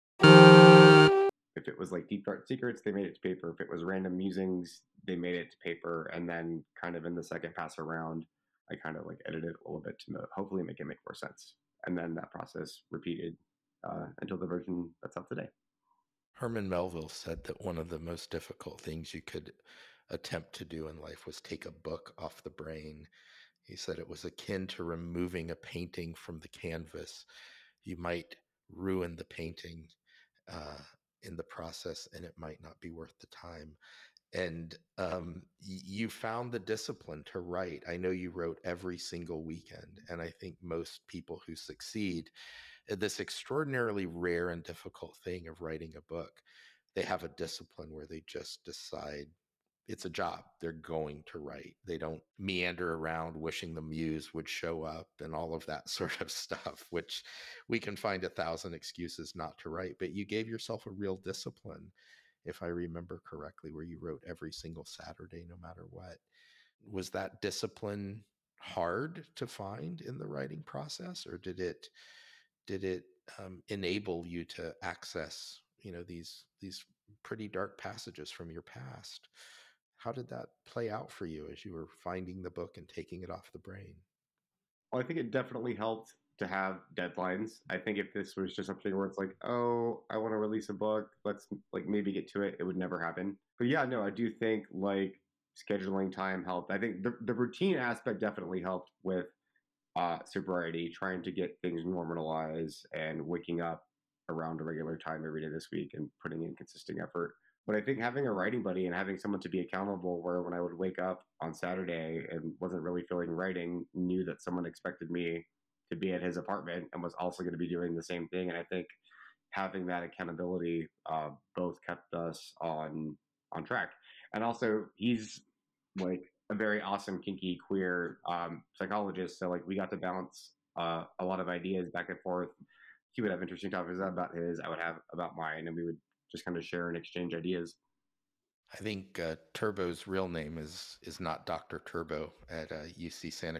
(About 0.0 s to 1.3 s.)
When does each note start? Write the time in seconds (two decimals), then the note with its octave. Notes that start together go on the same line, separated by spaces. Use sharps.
0.23 D#3 F3 G4 F6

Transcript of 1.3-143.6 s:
if it was like deep dark secrets they made it to paper. If it was random musings they made it to paper. And then kind of in the second pass around i kind of like edited it a little bit to hopefully make it make more sense. And then that process repeated uh, until the version that's up today Herman Melville said that one of the most difficult things you could attempt to do in life was take a book off the brain. He said it was akin to removing a painting from the canvas. You might ruin the painting uh, in the process, and it might not be worth the time and um, you found the discipline to write. I know you wrote every single weekend, and I think most people who succeed, this extraordinarily rare and difficult thing of writing a book, they have a discipline where they just decide it's a job. They're going to write. They don't meander around wishing the muse would show up and all of that sort of stuff, which we can find a thousand excuses not to write. But you gave yourself a real discipline, if I remember correctly, where you wrote every single Saturday, no matter what. Was that discipline hard to find in the writing process, or did it did it um, enable you to access you know these these pretty dark passages from your past? How did that play out for you as you were finding the book and taking it off the brain? Well, I think it definitely helped to have deadlines. I think if this was just something where it's like, oh, I want to release a book, let's like maybe get to it, it would never happen. But yeah, no, I do think like scheduling time helped. I think the, the routine aspect definitely helped with uh, sobriety, trying to get things normalized and waking up around a regular time every day this week and putting in consistent effort. But I think having a writing buddy and having someone to be accountable, where when I would wake up on Saturday and wasn't really feeling writing, knew that someone expected me to be at his apartment and was also going to be doing the same thing. And I think having that accountability uh, both kept us on on track. And also, he's like a very awesome kinky queer um, psychologist. So like we got to bounce uh, a lot of ideas back and forth. He would have interesting topics about his, I would have about mine, and we would just kind of share and exchange ideas. I think uh, Turbo's real name is is not Doctor Turbo at uh, UC Santa